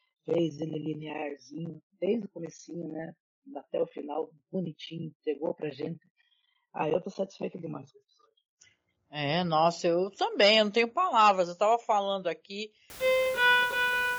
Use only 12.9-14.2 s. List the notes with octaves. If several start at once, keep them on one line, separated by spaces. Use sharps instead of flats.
C5
B4
B4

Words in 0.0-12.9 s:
fez ele linearzinho, desde o comecinho, né? até o final, bonitinho, entregou pra gente. Ah, eu tô satisfeito demais com o episódio. É, nossa, eu também, eu não tenho palavras. Eu tava falando aqui,